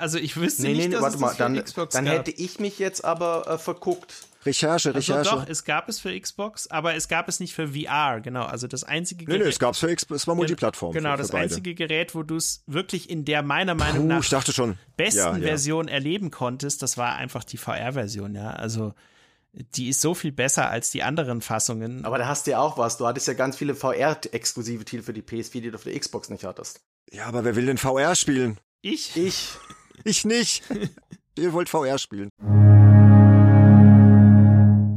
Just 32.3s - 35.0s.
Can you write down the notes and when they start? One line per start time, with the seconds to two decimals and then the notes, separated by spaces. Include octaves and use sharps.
32.43 G#2 C#3 G#3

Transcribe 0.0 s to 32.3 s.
Also ich wüsste nee, nicht, nee, dass warte es mal, dann, Xbox dann gab. hätte ich mich jetzt aber äh, verguckt. Recherche, Recherche. Also doch, es gab es für Xbox, aber es gab es nicht für VR, genau. Also das einzige Gerät. Nee, nee, es gab es für Xbox, es war Multiplattform. Genau, für, für das beide. einzige Gerät, wo du es wirklich in der meiner Meinung Puh, nach ich dachte schon. besten Ja, ja. Version erleben konntest, das war einfach die VR-Version, ja. Also die ist so viel besser als die anderen Fassungen. Aber da hast du ja auch was. Du hattest ja ganz viele VR-exklusive Titel für die PS4, die du auf der Xbox nicht hattest. Ja, aber wer will denn VR spielen? ich? Ich. Ich nicht. Ihr wollt VR spielen.